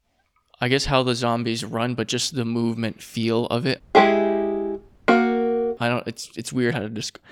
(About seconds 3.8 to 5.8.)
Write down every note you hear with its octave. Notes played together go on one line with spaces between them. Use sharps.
G#3 E4 G4 G#4
A#3 F#4